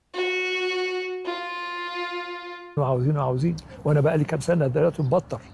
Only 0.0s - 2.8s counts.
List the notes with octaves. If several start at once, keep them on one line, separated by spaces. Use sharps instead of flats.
F#4
F4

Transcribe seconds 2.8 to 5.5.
وعاوزين وعاوزين. وأنا بقى لي كام سنة دلوقتي مبطل.